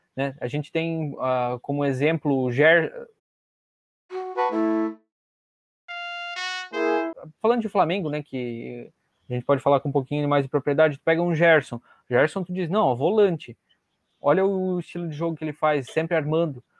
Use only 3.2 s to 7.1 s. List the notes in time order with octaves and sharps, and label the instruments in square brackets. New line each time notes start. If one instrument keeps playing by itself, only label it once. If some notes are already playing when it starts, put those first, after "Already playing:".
[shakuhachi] F#4
[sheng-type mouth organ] F#4 B4 [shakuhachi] A5
[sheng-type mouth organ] A3 [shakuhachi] E4
[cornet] F5
F#4
[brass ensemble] A#3 G#4 [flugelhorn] E4 [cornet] C5